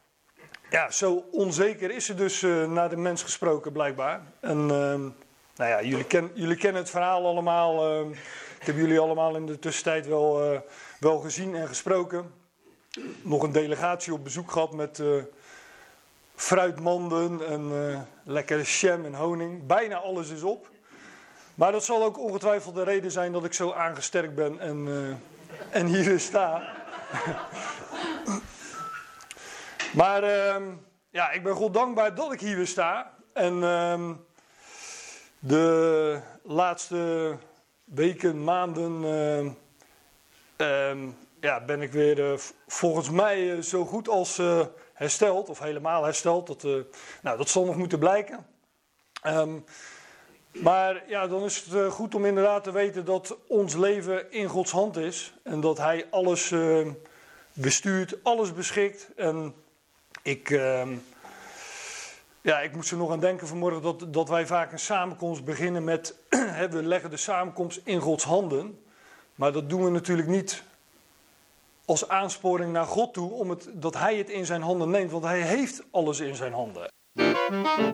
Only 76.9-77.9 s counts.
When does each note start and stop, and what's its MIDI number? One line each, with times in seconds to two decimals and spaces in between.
77.19 77.32 46
77.19 77.32 52
77.19 77.32 53
77.19 77.32 62
77.19 77.32 63
77.19 77.32 67
77.34 77.46 65
77.34 77.46 71
77.34 77.46 73
77.50 77.61 55
77.65 77.75 63
77.78 77.87 46
77.78 77.87 49
77.78 77.87 53
77.78 77.87 55
77.78 77.87 57